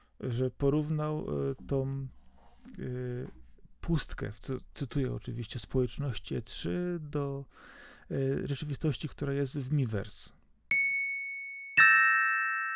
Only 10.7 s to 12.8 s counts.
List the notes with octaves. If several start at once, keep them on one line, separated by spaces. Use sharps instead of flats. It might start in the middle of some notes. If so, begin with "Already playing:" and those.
C#7
E6 G6 A6 A#6 E7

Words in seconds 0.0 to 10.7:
że porównał tą pustkę, cytuję oczywiście, społeczności E3 do rzeczywistości, która jest w Miiverse.